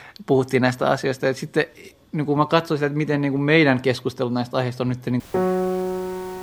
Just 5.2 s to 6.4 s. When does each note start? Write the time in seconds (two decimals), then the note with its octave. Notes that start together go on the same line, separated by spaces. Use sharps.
5.34 F#3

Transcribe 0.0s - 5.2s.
puhuttiin näistä asioista. Ja sitten niin kun mä katsoin sitä, että miten niin meidän keskustelut näistä aiheista on nyt niin